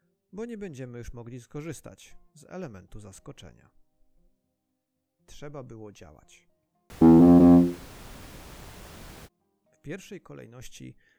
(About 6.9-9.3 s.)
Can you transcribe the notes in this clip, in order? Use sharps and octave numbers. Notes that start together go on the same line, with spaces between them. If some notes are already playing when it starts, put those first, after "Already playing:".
E2
F2
F2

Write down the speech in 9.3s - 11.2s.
W pierwszej kolejności